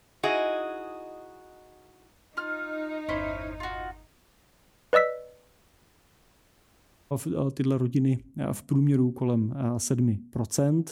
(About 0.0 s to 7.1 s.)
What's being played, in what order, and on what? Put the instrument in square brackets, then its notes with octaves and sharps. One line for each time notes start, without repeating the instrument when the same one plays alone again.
[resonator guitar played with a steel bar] D#4 E4 F#4 G#4 D#5
[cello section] D#4 [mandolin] F4 F6
[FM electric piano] G1 E2 [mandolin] C#4 E4 C5
[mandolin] F4 F#4
[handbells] B4 D5 D#5 E6 B6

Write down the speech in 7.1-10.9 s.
eh, tyhle rodiny eh, v průměru kolem 7%.